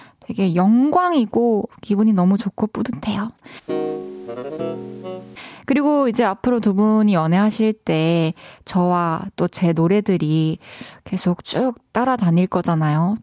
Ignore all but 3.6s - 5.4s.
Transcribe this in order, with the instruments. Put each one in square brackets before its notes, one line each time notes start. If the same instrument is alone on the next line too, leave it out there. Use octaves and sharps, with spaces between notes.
[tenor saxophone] D#3 [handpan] G#3 C#4 F#4 A#4
[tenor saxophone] A#2
B2
C#3
D#3
[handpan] B2 G#3 C#4 F#4 A#4 [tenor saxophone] E3
[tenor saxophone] F#3